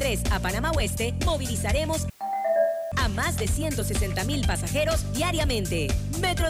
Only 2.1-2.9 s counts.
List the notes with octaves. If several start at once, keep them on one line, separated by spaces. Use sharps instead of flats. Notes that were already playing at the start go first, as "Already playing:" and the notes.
G5
F#5
E5
D5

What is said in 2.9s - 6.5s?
a más de 160 mil pasajeros diariamente. Metro